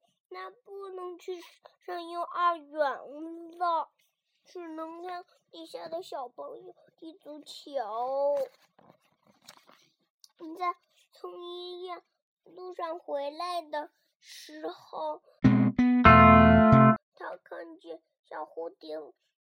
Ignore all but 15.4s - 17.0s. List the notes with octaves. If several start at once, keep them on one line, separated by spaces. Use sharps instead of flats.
B2 G#3 C4
B3
E2 B2 A3 F4
C3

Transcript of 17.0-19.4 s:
他看见小蝴蝶